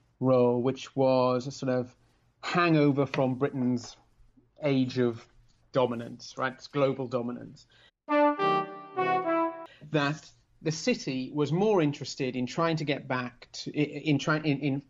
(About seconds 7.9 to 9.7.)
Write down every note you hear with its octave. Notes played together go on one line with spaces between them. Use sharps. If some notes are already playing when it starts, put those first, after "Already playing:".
D4
D#3 F#3 A3 G4
C3 E3 G#3 F#4
E4